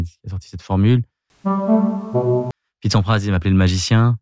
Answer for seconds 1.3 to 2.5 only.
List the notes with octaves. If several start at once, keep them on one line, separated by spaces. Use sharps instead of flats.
G3
A3
B2